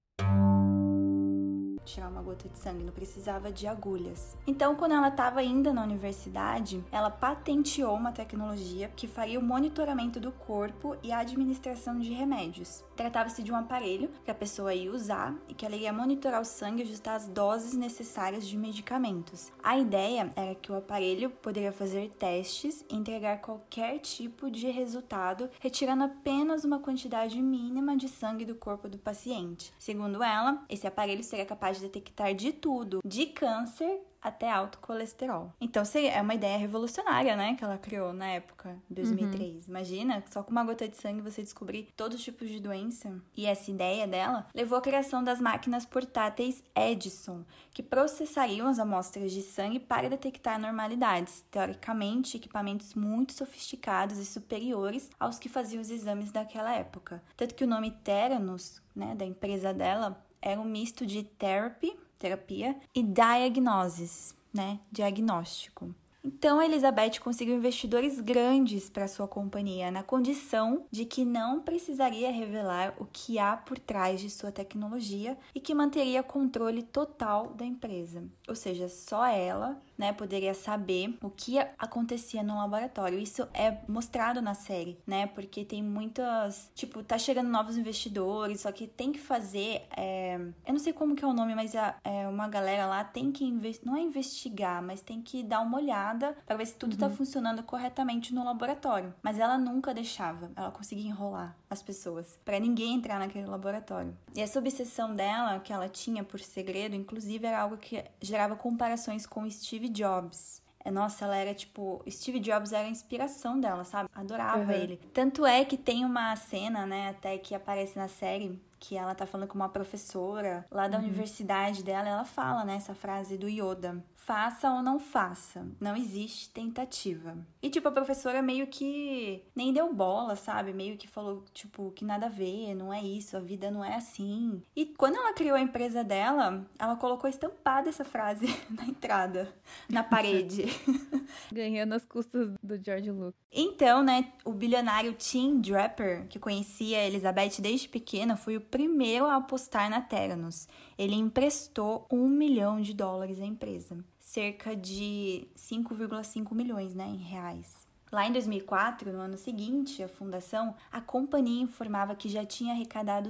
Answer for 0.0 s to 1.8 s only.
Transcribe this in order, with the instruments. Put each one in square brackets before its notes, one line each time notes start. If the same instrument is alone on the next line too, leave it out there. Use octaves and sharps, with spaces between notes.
[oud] G2